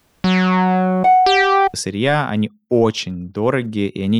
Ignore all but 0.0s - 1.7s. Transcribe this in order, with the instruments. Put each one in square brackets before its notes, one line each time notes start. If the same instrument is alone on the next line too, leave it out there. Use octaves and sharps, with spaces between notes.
[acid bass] F#3
[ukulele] F#5
[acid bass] G4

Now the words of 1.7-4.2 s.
сырья они очень дорогие, и они